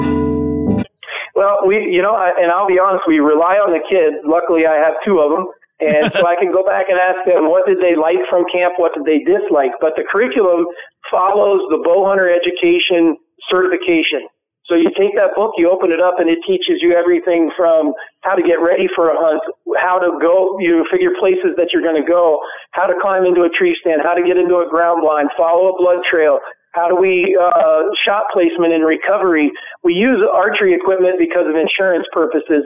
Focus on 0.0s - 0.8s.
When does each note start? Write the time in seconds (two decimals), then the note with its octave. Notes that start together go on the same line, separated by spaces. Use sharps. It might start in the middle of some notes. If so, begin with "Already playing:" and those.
Already playing: E2 D3 A3 B5
0.66 A2 G3 B3